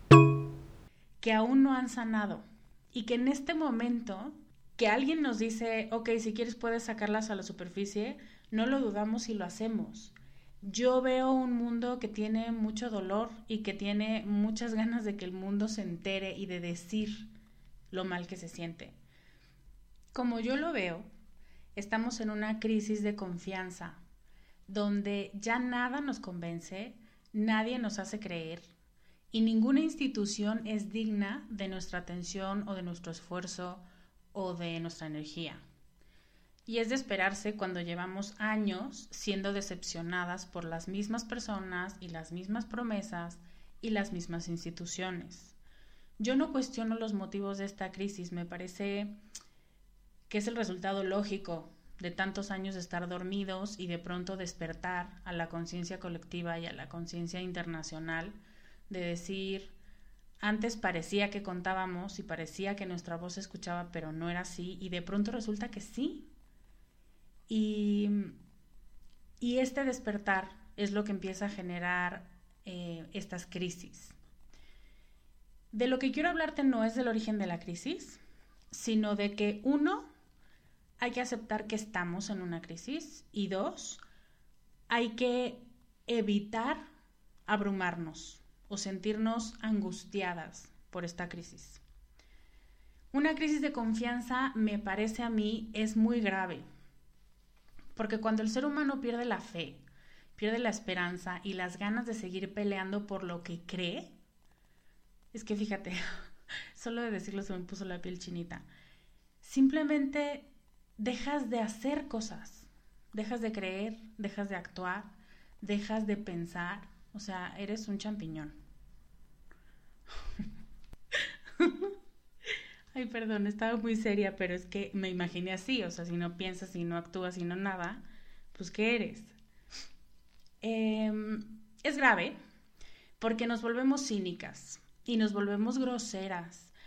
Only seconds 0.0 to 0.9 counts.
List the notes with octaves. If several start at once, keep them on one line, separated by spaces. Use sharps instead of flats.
C#3 E4 C#6 D#7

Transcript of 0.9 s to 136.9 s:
que aún no han sanado y que en este momento que alguien nos dice, ok, si quieres puedes sacarlas a la superficie, no lo dudamos y lo hacemos. Yo veo un mundo que tiene mucho dolor y que tiene muchas ganas de que el mundo se entere y de decir lo mal que se siente. Como yo lo veo, estamos en una crisis de confianza, donde ya nada nos convence, nadie nos hace creer y ninguna institución es digna de nuestra atención o de nuestro esfuerzo o de nuestra energía. Y es de esperarse cuando llevamos años siendo decepcionadas por las mismas personas y las mismas promesas y las mismas instituciones. Yo no cuestiono los motivos de esta crisis, me parece que es el resultado lógico de tantos años de estar dormidos y de pronto despertar a la conciencia colectiva y a la conciencia internacional de decir, antes parecía que contábamos y parecía que nuestra voz se escuchaba, pero no era así, y de pronto resulta que sí, y, este despertar es lo que empieza a generar eh, estas crisis. De lo que quiero hablarte no es del origen de la crisis, sino de que uno, hay que aceptar que estamos en una crisis y dos, hay que evitar abrumarnos o sentirnos angustiadas por esta crisis. Una crisis de confianza, me parece a mí, es muy grave porque cuando el ser humano pierde la fe, pierde la esperanza y las ganas de seguir peleando por lo que cree, es que fíjate, solo de decirlo se me puso la piel chinita. Simplemente dejas de hacer cosas, dejas de creer, dejas de actuar, dejas de pensar, o sea, eres un champiñón. Ay, perdón, estaba muy seria, pero es que me imaginé así, o sea, si no piensas, si no actúas, si no nada, pues ¿qué eres? Em, es grave porque nos volvemos cínicas y nos volvemos groseras